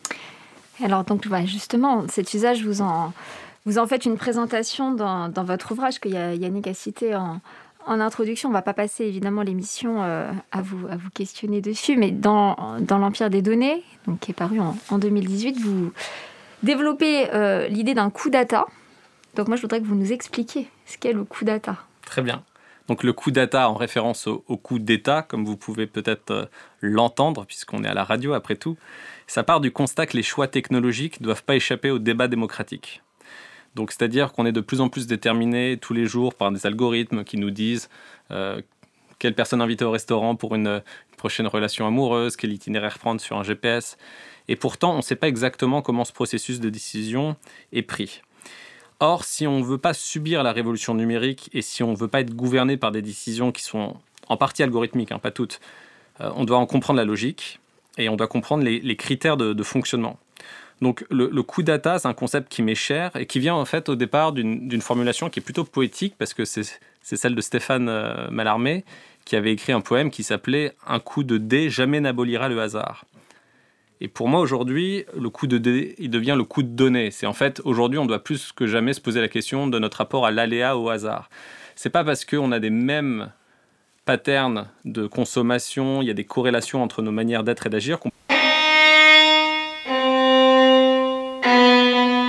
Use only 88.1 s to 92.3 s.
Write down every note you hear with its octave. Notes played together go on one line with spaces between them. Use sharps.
D#4
C4
B3
B3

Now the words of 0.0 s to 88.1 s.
Alors donc voilà, justement, cet usage, vous en, faites une présentation dans, votre ouvrage que Ya- Yannick a cité en, introduction. On ne va pas passer évidemment l'émission euh, à, vous, à vous questionner dessus, mais dans, l'Empire des données, donc, qui est paru en 2018, vous développez euh, l'idée d'un coup data. Donc moi, je voudrais que vous nous expliquiez ce qu'est le coup data. Très bien. Donc le coup data en référence au, au coup d'État, comme vous pouvez peut-être euh, l'entendre, puisqu'on est à la radio après tout, ça part du constat que les choix technologiques ne doivent pas échapper au débat démocratique. Donc c'est-à-dire qu'on est de plus en plus déterminé tous les jours par des algorithmes qui nous disent euh, quelle personne inviter au restaurant pour une, une prochaine relation amoureuse, quel itinéraire prendre sur un GPS. Et pourtant, on ne sait pas exactement comment ce processus de décision est pris. Or, si on ne veut pas subir la révolution numérique et si on ne veut pas être gouverné par des décisions qui sont en partie algorithmiques, hein, pas toutes, euh, on doit en comprendre la logique et on doit comprendre les, critères de, fonctionnement. Donc le, coup data, c'est un concept qui m'est cher et qui vient en fait au départ d'une formulation qui est plutôt poétique parce que c'est c'est celle de Stéphane euh, Mallarmé qui avait écrit un poème qui s'appelait Un coup de dé jamais n'abolira le hasard. Et pour moi aujourd'hui, le coup de dé, il devient le coup de données. C'est en fait aujourd'hui, on doit plus que jamais se poser la question de notre rapport à l'aléa, au hasard. C'est pas parce qu'on a des mêmes patterns de consommation, il y a des corrélations entre nos manières d'être et d'agir qu'on